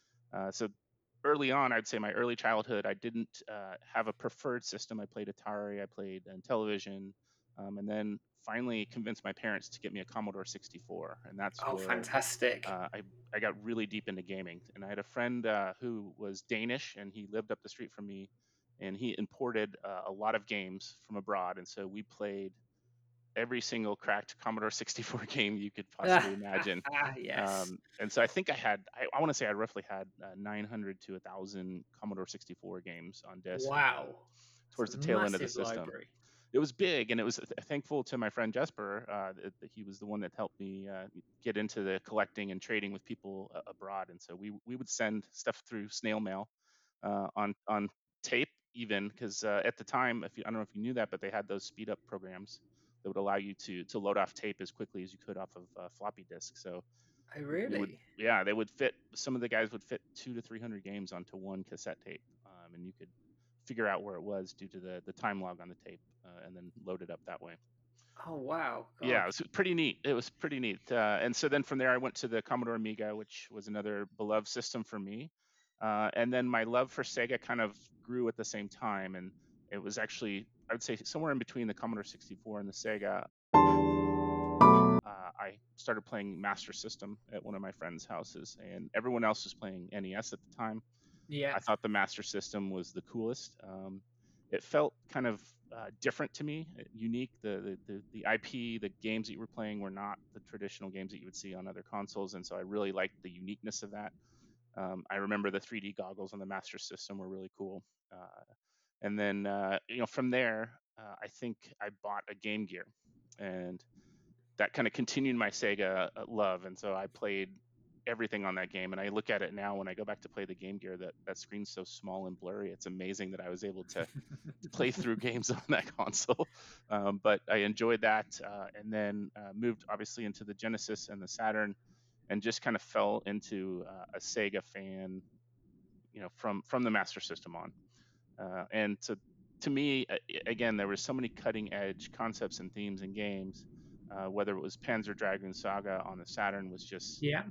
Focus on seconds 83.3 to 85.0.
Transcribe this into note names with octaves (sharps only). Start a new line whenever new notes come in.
E2 D3 G3 A5 C6
B2 F#3 A3 B5 D6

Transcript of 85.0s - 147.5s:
uh, I started playing Master System at one of my friends' houses, and everyone else was playing NES at the time. Yeah, I thought the Master System was the coolest. Um, it felt kind of uh, different to me, uh, unique. The, the, the the IP, the games that you were playing were not the traditional games that you would see on other consoles, and so I really liked the uniqueness of that. Um, I remember the 3D goggles on the Master System were really cool. Uh, and then uh, you know from there uh, I think I bought a Game Gear, and that kind of continued my Sega uh, love. And so I played everything on that game. And I look at it now when I go back to play the Game Gear, that that screen's so small and blurry. It's amazing that I was able to, to play through games on that console. Um, but I enjoyed that, uh, and then uh, moved obviously into the Genesis and the Saturn, and just kind of fell into uh, a Sega fan, you know, from from the Master System on. Uh, and so to me, again, there were so many cutting edge concepts and themes and games. Uh, whether it was Panzer Dragoon Saga on the Saturn was just yeah.